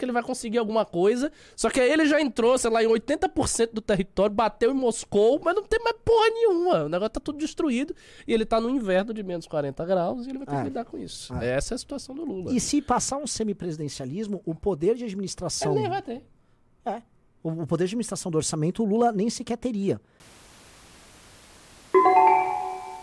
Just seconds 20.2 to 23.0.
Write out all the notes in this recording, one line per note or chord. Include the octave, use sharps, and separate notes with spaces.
F#4
F#5
A5
G#5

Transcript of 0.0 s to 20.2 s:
que ele vai conseguir alguma coisa. Só que aí ele já entrou, sei lá, em 80% do território, bateu em Moscou, mas não tem mais porra nenhuma. O negócio tá tudo destruído. E ele tá no inverno de menos 40 graus e ele vai ter É. que lidar com isso. É. Essa é a situação do Lula. E se passar um semipresidencialismo, o poder de administração. Ele nem vai ter. É. O, o poder de administração do orçamento, o Lula nem sequer teria.